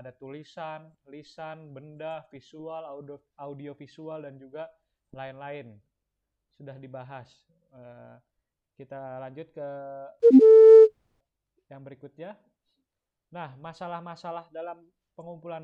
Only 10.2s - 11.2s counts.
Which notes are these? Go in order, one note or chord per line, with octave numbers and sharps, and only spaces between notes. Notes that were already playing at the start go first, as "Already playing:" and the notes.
A#4
C4
A4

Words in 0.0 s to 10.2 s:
ada tulisan, lisan, benda, visual, audio, audio visual dan juga lain-lain. Sudah dibahas. Eh, kita lanjut ke